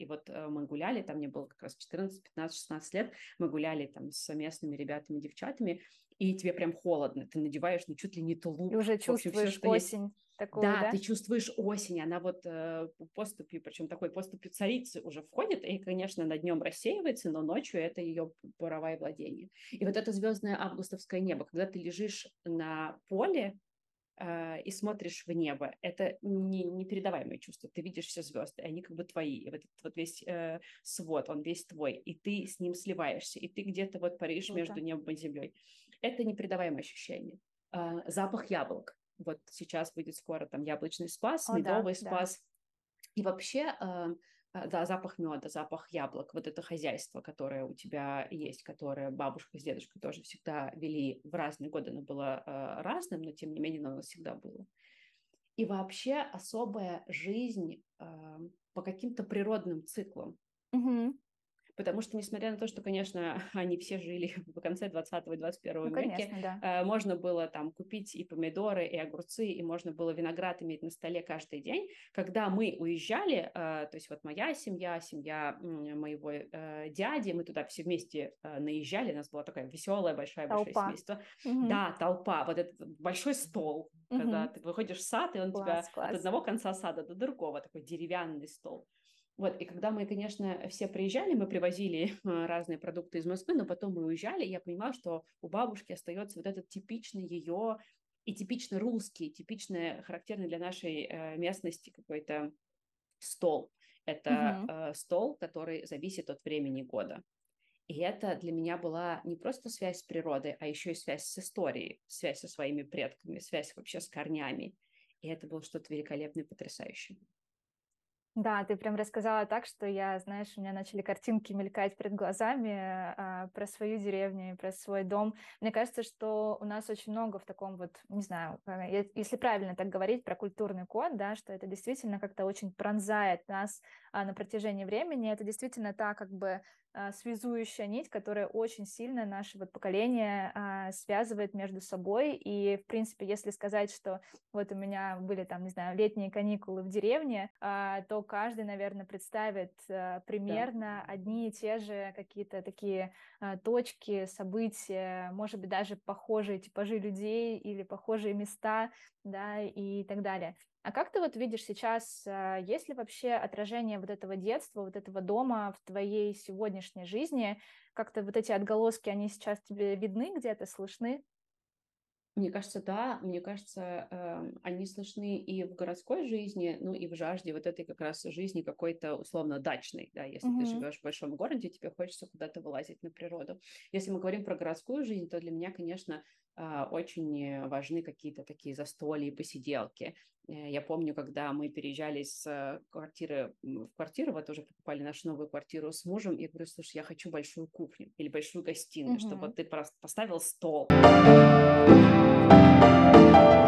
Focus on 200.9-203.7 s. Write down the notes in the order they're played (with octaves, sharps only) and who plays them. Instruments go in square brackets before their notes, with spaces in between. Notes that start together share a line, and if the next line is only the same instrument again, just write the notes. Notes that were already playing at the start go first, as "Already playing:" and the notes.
Already playing: [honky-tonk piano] F2 D3 G3 C4
D5 F5
D3 A3 D4
A2 E3 G3 C4
F2 C3 G3 D4 E5 G5
D5 F5
E2 E3 A3 D4 D5 F5
E5 G5
E5